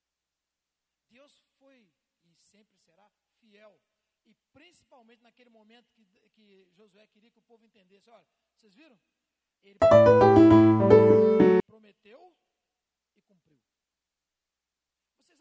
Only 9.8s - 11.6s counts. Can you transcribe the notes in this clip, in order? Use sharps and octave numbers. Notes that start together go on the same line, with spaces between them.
E5
A2 D5
B4
A2 G4
E4
A2 E4
G3
A4
A3
F#3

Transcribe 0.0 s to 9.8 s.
Deus foi e sempre será fiel. E principalmente naquele momento que, que Josué queria que o povo entendesse: olha, vocês viram? Ele